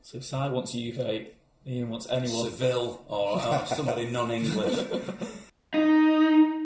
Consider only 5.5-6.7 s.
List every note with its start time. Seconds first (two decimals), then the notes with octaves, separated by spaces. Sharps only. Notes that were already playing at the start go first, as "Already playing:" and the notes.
5.74 D#4